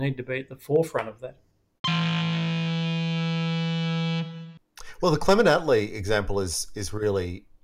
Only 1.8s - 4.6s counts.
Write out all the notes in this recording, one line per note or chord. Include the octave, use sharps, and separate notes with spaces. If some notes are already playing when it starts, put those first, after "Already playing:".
E3 C6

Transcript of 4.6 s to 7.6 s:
Well, the Clement Attlee example is is really